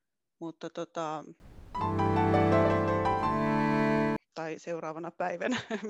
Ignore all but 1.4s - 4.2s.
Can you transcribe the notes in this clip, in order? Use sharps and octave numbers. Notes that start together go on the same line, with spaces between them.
B5
G2 E3 A3 A5 C6
G5 B5
F#5 A5
D5 F#5
C5 E5
D5
C5 E5
A4 C5
G5 B5
D3 A3 E4 A5 C6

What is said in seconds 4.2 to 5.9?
tai seuraavana päivänä,